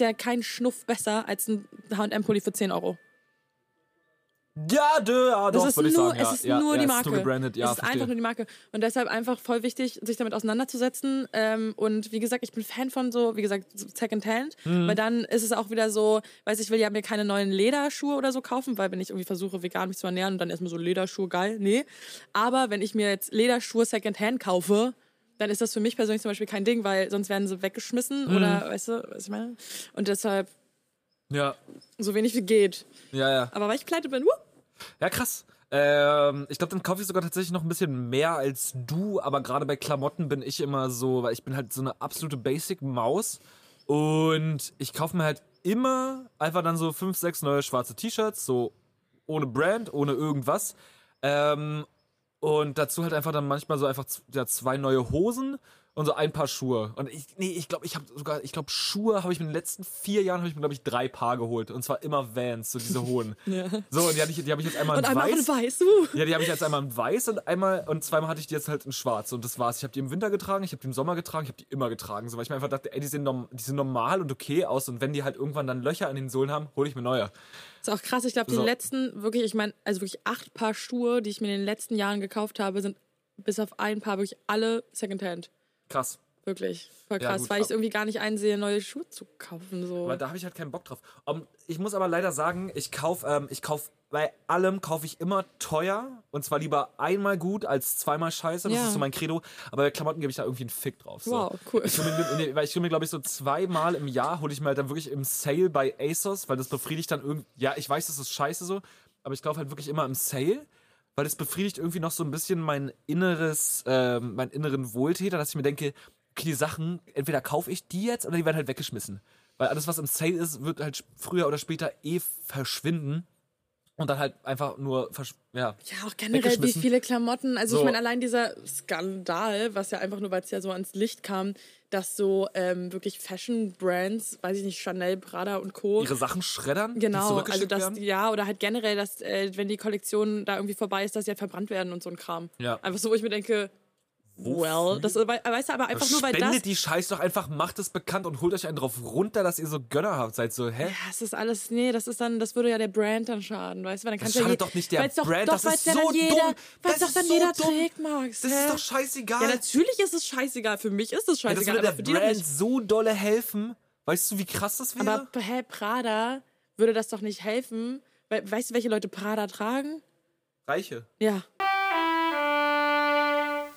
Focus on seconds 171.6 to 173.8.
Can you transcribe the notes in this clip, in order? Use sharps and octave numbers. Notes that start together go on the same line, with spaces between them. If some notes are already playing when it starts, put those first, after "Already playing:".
Already playing: G4
E4
D4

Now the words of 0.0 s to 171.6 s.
ja kein Schnuff besser als ein H&M-Pulli für 10 Euro. Ja, dö, ja, Das doch, ist würde ich nur, sagen. Ja, es ist ja, nur ja, die es Marke. Ist ja, es ist verstehe. einfach nur die Marke. Und deshalb einfach voll wichtig, sich damit auseinanderzusetzen. Ähm, und wie gesagt, ich bin Fan von so, wie gesagt, Secondhand. Mhm. Weil dann ist es auch wieder so, weiß ich will ja mir keine neuen Lederschuhe oder so kaufen, weil wenn ich irgendwie versuche, vegan mich zu ernähren und dann erstmal so Lederschuhe, geil, nee. Aber wenn ich mir jetzt Lederschuhe Secondhand kaufe, dann ist das für mich persönlich zum Beispiel kein Ding, weil sonst werden sie weggeschmissen Mhm. oder, weißt du, was ich meine? Und deshalb Ja, so wenig wie geht. ja, ja. Aber weil ich pleite bin, wuh, Ja, krass. Ähm, ich glaube, dann kaufe ich sogar tatsächlich noch ein bisschen mehr als du, aber gerade bei Klamotten bin ich immer so, weil ich bin halt so eine absolute Basic-Maus und ich kaufe mir halt immer einfach dann so fünf, sechs neue schwarze T-Shirts, so ohne Brand, ohne irgendwas. Ähm, und dazu halt einfach dann manchmal so einfach ja, zwei neue Hosen und so ein paar Schuhe. Und ich, nee, ich glaube, ich habe sogar, ich glaube, Schuhe habe ich mir in den letzten vier Jahren habe ich mir glaube ich drei Paar geholt und zwar immer Vans, so diese hohen. Ja. So und die, hatte ich, die habe ich jetzt einmal und in einmal weiß. von weiß, uh. Ja, die habe ich jetzt einmal in weiß und einmal und zweimal hatte ich die jetzt halt in schwarz und das war's. Ich habe die im Winter getragen, ich habe die im Sommer getragen, ich habe die immer getragen, so weil ich mir einfach dachte, ey, die sehen, die sehen normal und okay aus und wenn die halt irgendwann dann Löcher an den Sohlen haben, hole ich mir neue. Ist auch krass. Ich glaube, So. die letzten, wirklich, ich meine, also wirklich acht Paar Schuhe, die ich mir in den letzten Jahren gekauft habe, sind bis auf ein Paar wirklich alle Secondhand. Krass. Wirklich. Voll Ja, krass, gut, weil ich ab- irgendwie gar nicht einsehe, neue Schuhe zu kaufen. So. Aber da habe ich halt keinen Bock drauf. Um, ich muss aber leider sagen, ich kauf, ähm, ich kauf bei allem kaufe ich immer teuer und zwar lieber einmal gut als zweimal scheiße. Das Ja. ist so mein Credo. Aber bei Klamotten gebe ich da irgendwie einen Fick drauf. So. Wow, cool. Ich mir, weil ich mir glaube ich so zweimal im Jahr hole ich mir halt dann wirklich im Sale bei ASOS, weil das befriedigt dann irgendwie. Ja, ich weiß, das ist scheiße so, aber ich kaufe halt wirklich immer im Sale. Weil das befriedigt irgendwie noch so ein bisschen mein inneres, ähm, meinen inneren Wohltäter, dass ich mir denke, okay, die Sachen, entweder kaufe ich die jetzt oder die werden halt weggeschmissen. Weil alles, was im Sale ist, wird halt früher oder später eh verschwinden. Und dann halt einfach nur, ja. ja, auch generell, wie viele Klamotten. Also So. ich meine, allein dieser Skandal, was ja einfach nur, weil es ja so ans Licht kam, dass so ähm, wirklich Fashion-Brands, weiß ich nicht, Chanel, Prada und Co. ihre Sachen schreddern, Genau, also dass werden. ja oder halt generell, dass äh, wenn die Kollektion da irgendwie vorbei ist, dass sie halt verbrannt werden und so ein Kram. Ja. Einfach so, wo ich mir denke, well, das wei- weißt du, aber einfach nur weil Spendet das. die Scheiß doch einfach, macht es bekannt und holt euch einen drauf runter, dass ihr so Gönner habt. Seid so, hä? Ja, es ist alles, nee, das ist dann, das würde ja der Brand dann schaden, weißt du? Weil dann kannst Das ja schadet je- doch nicht der doch, Brand, doch, das weil's ist ja so dann jeder, dumm. Weil's Das doch dann so jeder dumm. trägt, Max. Das hä? ist doch scheißegal. Ja, natürlich ist es scheißegal. Für mich ist es Ja, das scheißegal, würde aber der doch Brand so dolle helfen. Weißt du, wie krass das wäre? Aber hä, Prada würde das doch nicht helfen. Weil, weißt du, welche Leute Prada tragen? Reiche. Ja.